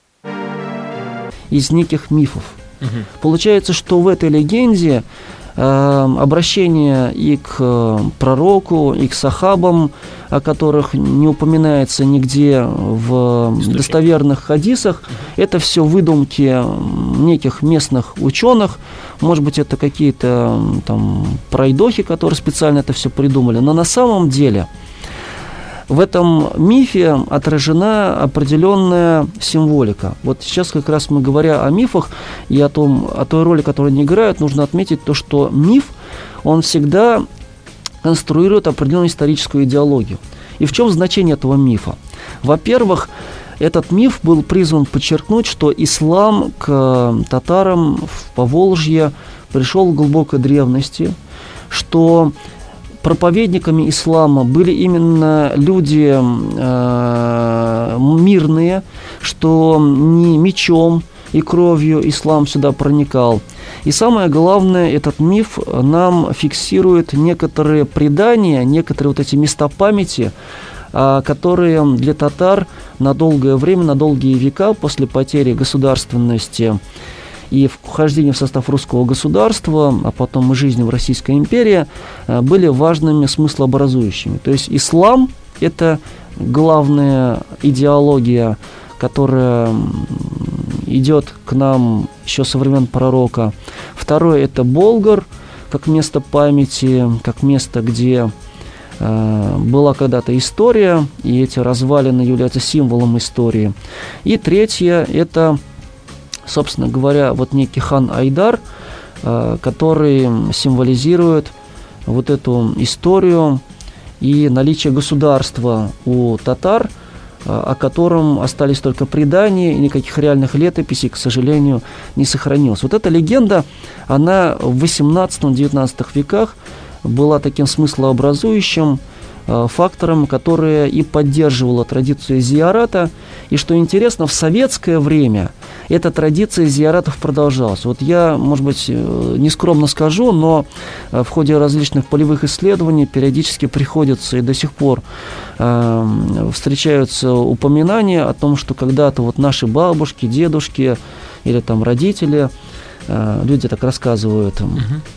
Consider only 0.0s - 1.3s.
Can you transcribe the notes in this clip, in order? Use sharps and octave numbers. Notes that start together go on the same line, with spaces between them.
D3 G3 A#3 A#4
E5
B2 G3 A#3 F5